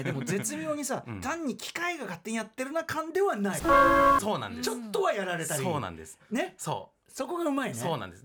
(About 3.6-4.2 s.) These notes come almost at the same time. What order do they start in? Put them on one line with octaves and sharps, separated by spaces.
E4 C#4 C5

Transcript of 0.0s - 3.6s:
でも絶妙にさ、単に機械が勝手にやってるな感ではない。